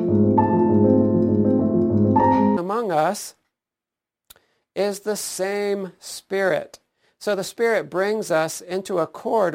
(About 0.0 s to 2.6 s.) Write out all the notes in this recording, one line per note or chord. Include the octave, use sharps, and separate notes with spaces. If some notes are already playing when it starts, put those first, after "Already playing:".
Already playing: F3 A3
G#2
C4
A3 A5
F3
G#2
C4
A3
F3
G#2
C4
A3
F3
G#2
C4
A5
C4 A#5
G#3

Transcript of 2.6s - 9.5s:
among us is the same Spirit. So the Spirit brings us into accord